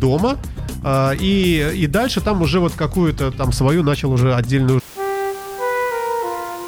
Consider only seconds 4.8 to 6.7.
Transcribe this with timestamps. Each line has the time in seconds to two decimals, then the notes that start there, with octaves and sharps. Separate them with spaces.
4.98 G4
5.60 B4
5.92 A#4
6.23 F4